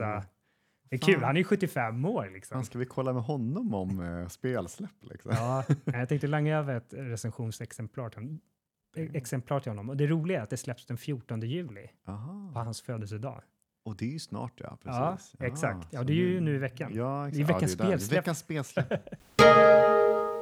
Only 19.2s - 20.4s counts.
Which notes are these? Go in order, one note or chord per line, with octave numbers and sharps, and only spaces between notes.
G#4 A#4 D#5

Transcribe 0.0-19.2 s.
ja. Det är Fan. kul, han är ju 75 år liksom. Fan, ska vi kolla med honom om eh, spelsläpp? Liksom? Ja, jag tänkte langa över ett recensionsexemplar till. Exemplar till honom. Och det roliga är att det släpps den 14 juli Aha. på hans födelsedag. Och det är ju snart, ja. Ja, Precis. exakt. Ja, det är ju nu i veckan. Ja, exakt. Det är veckans ja, spelsläpp. Veckans spelsläpp.